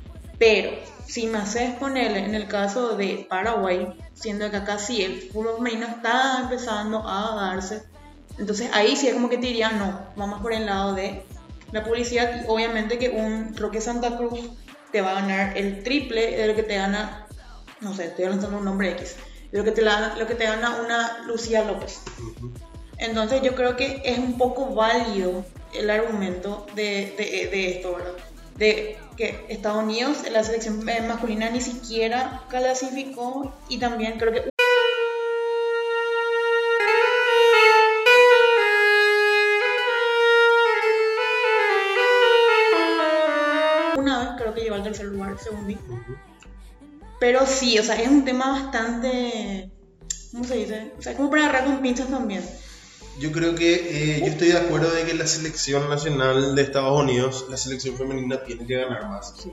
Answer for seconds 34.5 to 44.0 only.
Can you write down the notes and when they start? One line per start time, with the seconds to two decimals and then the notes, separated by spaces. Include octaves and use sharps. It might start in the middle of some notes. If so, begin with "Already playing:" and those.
34.59 B4
34.76 A#4
34.93 A#4
36.79 G#4
36.87 A4
36.94 A#4
37.01 B4
37.28 A#4
37.53 A4
38.06 B4
38.31 A#4
38.58 G#4
39.62 B4
39.78 B4
39.88 A#4
40.66 A4
40.74 G#4
40.82 A4
41.18 B4
41.44 A4
41.58 G#4
41.69 G4
41.96 B4
42.22 A#4
42.48 A4
42.74 E4
42.99 D#4
43.26 D4
43.53 D#4
43.79 E4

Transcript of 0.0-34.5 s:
Pero si me haces ponerle en el caso de Paraguay, siendo que acá sí el fútbol femenino está empezando a darse, entonces ahí sí es como que te diría no, vamos por el lado de la publicidad obviamente que un Roque Santa Cruz te va a ganar el triple de lo que te gana, no sé, estoy lanzando un nombre X, lo que te, la- lo que te gana una Lucía López. Entonces yo creo que es un poco válido el argumento de, de- de esto, ¿verdad? De que Estados Unidos en la selección masculina ni siquiera clasificó y también creo que